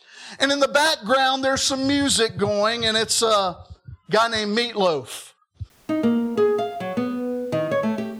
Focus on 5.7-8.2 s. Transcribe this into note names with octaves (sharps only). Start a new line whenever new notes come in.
D#4
A#3
G#4
F5
F#3
B3
D#3
C#5
A3
G4